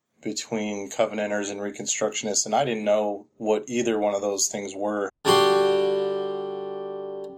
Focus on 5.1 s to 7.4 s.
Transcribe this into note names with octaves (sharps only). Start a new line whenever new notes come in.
D3 G3 F#4 G4 C6